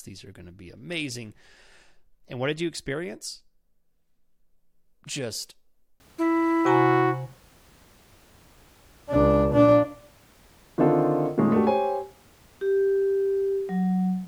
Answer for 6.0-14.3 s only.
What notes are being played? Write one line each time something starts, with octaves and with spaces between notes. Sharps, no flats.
E4
C3 F#4 G#5 A#5
C#2 D4
A#2 D4
D3 D#3 C4 D4 F4 A4
A#2 D#3 G#3 A3 C#4
A3 D4 F#4 G4 A4
G4 C5 C#5 G#5
G4
F#3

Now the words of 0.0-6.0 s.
these are going to be amazing. And what did you experience? Just